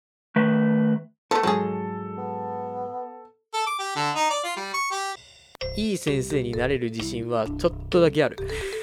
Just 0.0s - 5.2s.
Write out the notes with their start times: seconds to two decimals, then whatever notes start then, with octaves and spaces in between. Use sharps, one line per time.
0.36 D#3 A3 B4
1.31 F3 A3 B3 A4
1.43 G#2 F3 F#3 G#3 G#4
2.18 B3
3.54 A4
3.67 D6
3.79 G4
3.96 D3
4.15 D#4
4.30 D5
4.44 F4
4.57 G3
4.74 C#6
4.91 G4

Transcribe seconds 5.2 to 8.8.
いい先生になれる自信はちょっとだけある。